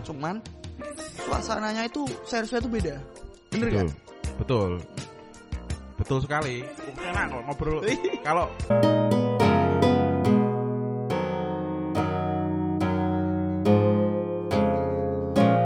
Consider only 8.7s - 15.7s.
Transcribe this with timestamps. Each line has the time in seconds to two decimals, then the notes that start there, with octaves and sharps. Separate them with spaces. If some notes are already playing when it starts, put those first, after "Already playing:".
Already playing: A#2 G#3
8.83 D#4 D#5
9.11 B3 B4
9.40 F#2 C#3 F3 G#3 A#3 A#4
9.82 B3 B4
10.25 B2 G#3
11.10 F2 D#3 F#3
11.95 F#2 D#3 F#3 D#4 D#5
12.80 F#2 D#3 F#3
13.65 G#2 F3 G#3
14.51 F2 C#3 G#3
15.36 A#2 F3 G#3 C#4 C#5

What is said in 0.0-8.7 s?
Cuman suasananya itu seriusnya itu beda. Bener betul. kan betul. Betul sekali. Enak kok ngobrol kalau